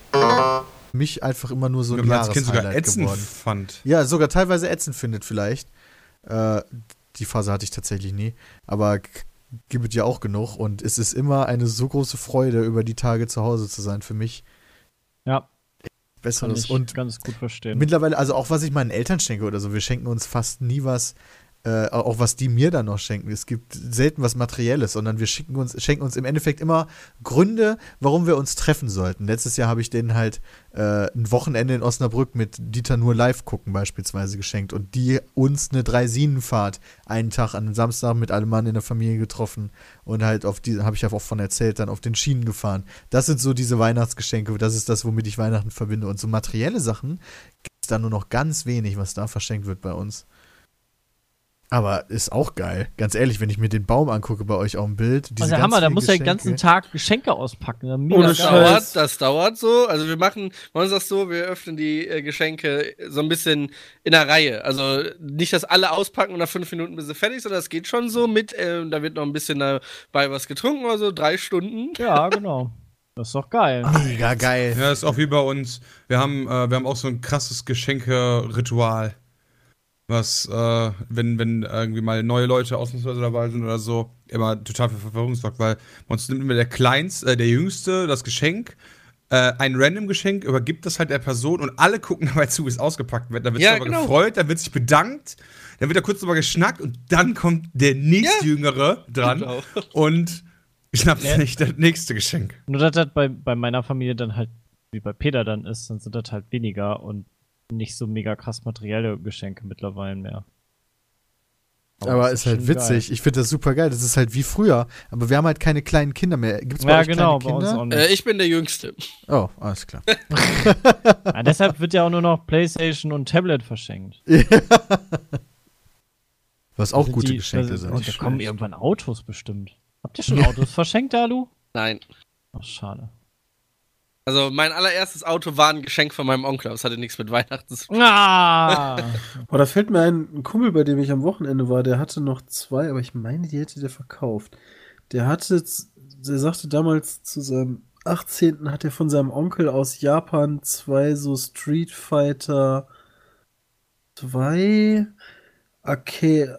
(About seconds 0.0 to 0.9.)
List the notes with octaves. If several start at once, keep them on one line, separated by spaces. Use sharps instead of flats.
C#3
A#2
B3
C3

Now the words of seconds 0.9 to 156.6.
mich einfach immer nur so ein Wenn man als Kind sogar Jahreshighlight ätzend geworden. fand. Ja, sogar teilweise ätzend findet vielleicht. Äh, die Phase hatte ich tatsächlich nie. Aber gibt es ja auch genug. Und es ist immer eine so große Freude, über die Tage zu Hause zu sein für mich. Ja, kann Besseres. ich Und ganz gut verstehen. mittlerweile, also auch was ich meinen Eltern schenke oder so, wir schenken uns fast nie was, äh, auch was die mir dann noch schenken. Es gibt selten was Materielles, sondern wir schicken uns, schenken uns im Endeffekt immer Gründe, warum wir uns treffen sollten. Letztes Jahr habe ich denen halt äh, ein Wochenende in Osnabrück mit Dieter nur live gucken beispielsweise geschenkt und die uns eine Dreisinenfahrt einen Tag an einem Samstag mit allem Mann in der Familie getroffen und halt auf die, habe ich ja auch von erzählt, dann auf den Schienen gefahren. Das sind so diese Weihnachtsgeschenke, das ist das, womit ich Weihnachten verbinde. Und so materielle Sachen gibt es da nur noch ganz wenig, was da verschenkt wird bei uns. Aber ist auch geil. Ganz ehrlich, wenn ich mir den Baum angucke bei euch auf dem Bild. Diese Also Hammer, da muss er den ganzen Tag Geschenke auspacken. Mega Ohne Das geil. Dauert, das dauert so. Also wir machen, ist das so, wir öffnen die äh, Geschenke so ein bisschen in der Reihe. Also nicht, dass alle auspacken und nach fünf Minuten bis sie fertig sind, das geht schon so mit, äh, da wird noch ein bisschen dabei was getrunken oder so, drei Stunden. Ja, genau. Das ist doch geil. Mega geil. Ja, ist auch wie bei uns. Wir haben, äh, wir haben auch so ein krasses Geschenke-Ritual. Was, äh, wenn, wenn irgendwie mal neue Leute ausnahmsweise dabei sind oder so, immer total für Verwirrung sorgt, weil uns nimmt immer der Kleinste, äh, der Jüngste das Geschenk, äh, ein random Geschenk, übergibt das halt der Person und alle gucken dabei zu, wie es ausgepackt wird. Dann wird Ja, sich aber genau. gefreut, dann wird sich bedankt, dann wird da kurz drüber geschnackt und dann kommt der nächstjüngere dran Genau. und schnappt Ja. sich das nächste Geschenk. Nur dass das bei, bei meiner Familie dann halt, wie bei Peter dann ist, dann sind das halt weniger und nicht so mega krass materielle Geschenke mittlerweile mehr. Aber das ist halt schon witzig. Ich finde das super geil. Das ist halt wie früher. Aber wir haben halt keine kleinen Kinder mehr. Gibt es bei Ja, euch genau, kleine bei uns Kinder? auch nicht. Äh, ich bin der Jüngste. Oh, alles klar. Ja, deshalb wird ja auch nur noch Playstation und Tablet verschenkt. Was auch Sind gute die- Geschenke das- sind. Und da kommen irgendwann Autos bestimmt. Habt ihr schon Autos verschenkt, Alu? Nein. Ach, schade. Also mein allererstes Auto war ein Geschenk von meinem Onkel, das hatte nichts mit Weihnachten zu tun. Ah! Oh, da fällt mir ein, ein Kumpel, bei dem ich am Wochenende war, der hatte noch zwei, aber ich meine, die hätte der verkauft. Der hatte, der sagte damals zu seinem 18. hat er von seinem Onkel aus Japan zwei so Street Fighter zwei Arcade,